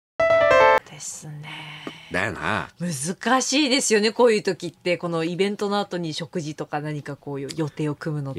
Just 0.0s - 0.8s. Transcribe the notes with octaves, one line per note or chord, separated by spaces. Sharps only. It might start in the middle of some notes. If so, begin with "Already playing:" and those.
E5
E5
D5
C5
A4